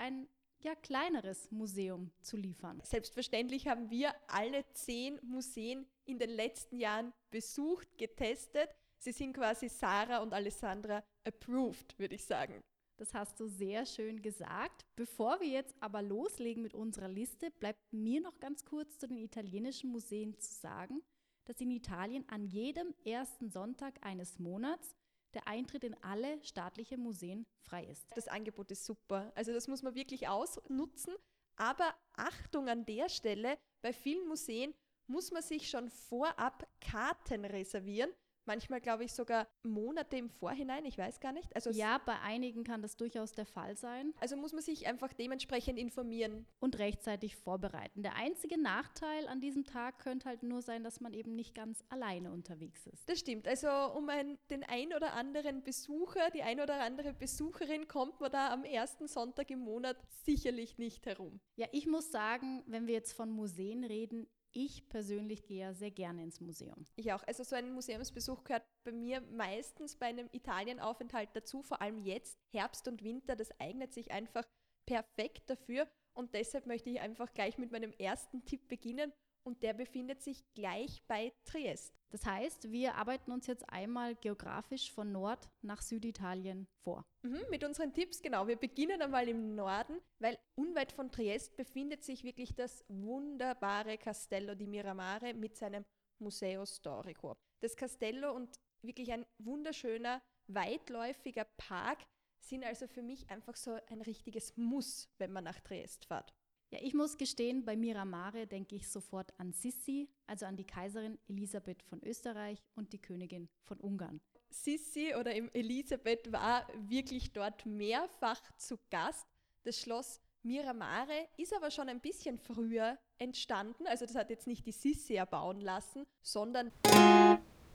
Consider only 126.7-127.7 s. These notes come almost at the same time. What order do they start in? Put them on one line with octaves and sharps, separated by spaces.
G#4 F#4 G#3 F4